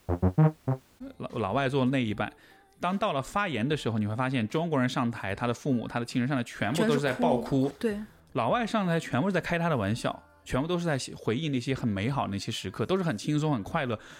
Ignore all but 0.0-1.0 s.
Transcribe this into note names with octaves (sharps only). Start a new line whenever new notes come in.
F2
F#2
D#3
C3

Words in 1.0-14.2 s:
老老外坐的那一半。当到了发言的时候，你会发现中国人上台，他的父母、他的亲人上台，全部都是在爆哭；对，老外上台全部是在开他的玩笑，全部都是在回忆那些很美好的那些时刻，都是很轻松、很快乐。